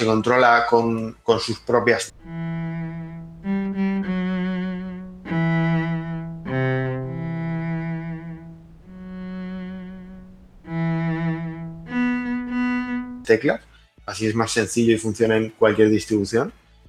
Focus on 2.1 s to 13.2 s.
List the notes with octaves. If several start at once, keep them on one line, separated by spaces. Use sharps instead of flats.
E3
G3
G3
F#3
E3
C3
E3
F#3
E3
B3
B3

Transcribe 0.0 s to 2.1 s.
controla con, con sus propias